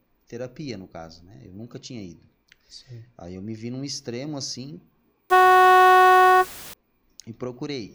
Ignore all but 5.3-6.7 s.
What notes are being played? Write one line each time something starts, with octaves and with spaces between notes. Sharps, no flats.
F#4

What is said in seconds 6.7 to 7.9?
e procurei.